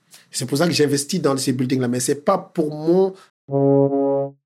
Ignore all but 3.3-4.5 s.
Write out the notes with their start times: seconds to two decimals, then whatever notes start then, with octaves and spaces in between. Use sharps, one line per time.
3.51 C#3
3.89 C#3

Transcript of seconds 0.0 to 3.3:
C'est pour ça que j'investis dans ces buildings-là. Mais c'est pas pour mon